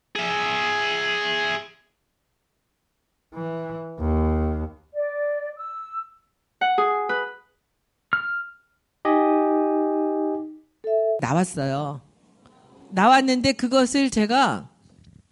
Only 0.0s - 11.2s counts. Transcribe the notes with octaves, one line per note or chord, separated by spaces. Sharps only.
G#4 E5
E3
D#2
D5
E6
F#5
G#4
B4
F6
D#4 G4 D#5 G#5
A4 E5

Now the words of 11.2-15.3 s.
나왔어요. 나왔는데 그것을 제가